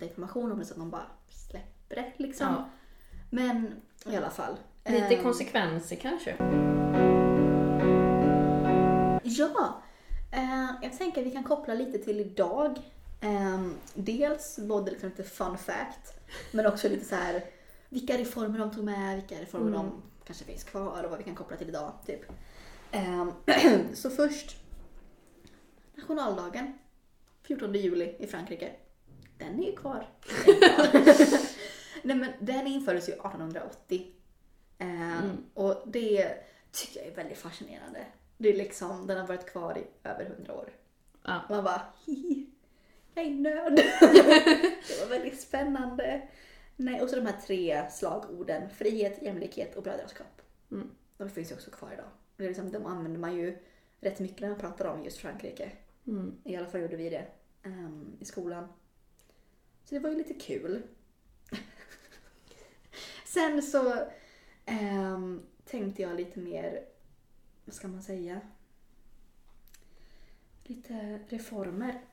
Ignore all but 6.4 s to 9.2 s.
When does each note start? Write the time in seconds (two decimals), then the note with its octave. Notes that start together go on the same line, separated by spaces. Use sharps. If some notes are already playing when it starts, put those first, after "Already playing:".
Already playing: D3 F#3 B3 F#4
6.51 D3
6.94 F#3 B3 F#4
7.36 D3
7.79 F#3 B3 F#4
8.21 D3
8.65 F#3 B3 F#4